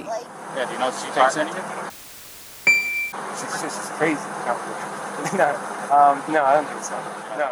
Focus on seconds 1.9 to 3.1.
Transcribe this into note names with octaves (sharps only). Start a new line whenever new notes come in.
D7